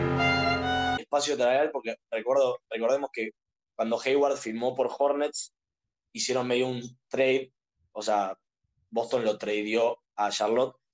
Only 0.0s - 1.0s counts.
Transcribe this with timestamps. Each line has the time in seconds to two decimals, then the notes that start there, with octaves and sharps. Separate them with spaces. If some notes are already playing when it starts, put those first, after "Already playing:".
Already playing: F1 F2 C#3 F3
0.17 F5
0.63 F#5